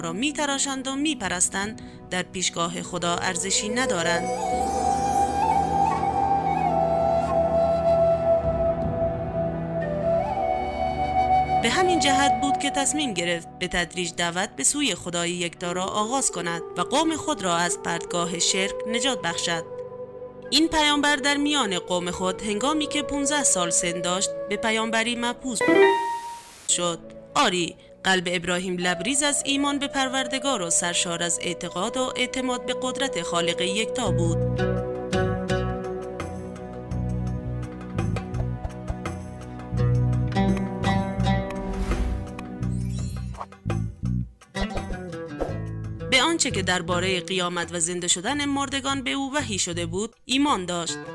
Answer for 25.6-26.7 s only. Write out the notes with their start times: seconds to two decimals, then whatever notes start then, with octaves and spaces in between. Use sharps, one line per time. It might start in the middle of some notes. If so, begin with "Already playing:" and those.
25.61 B4
25.68 E4
25.75 G4
25.82 A#5